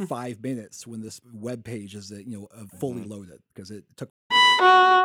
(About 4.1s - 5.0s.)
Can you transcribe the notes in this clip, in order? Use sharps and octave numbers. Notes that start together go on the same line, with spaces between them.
B5
F#4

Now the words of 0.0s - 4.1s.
five minutes when this web page is, you know, uh, fully loaded because it took